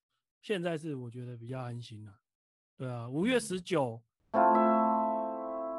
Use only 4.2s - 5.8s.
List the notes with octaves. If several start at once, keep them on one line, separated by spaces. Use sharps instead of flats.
A3 C4 E4 F4
E5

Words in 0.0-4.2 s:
现在是我觉得比较安心了。对啊，五月十九。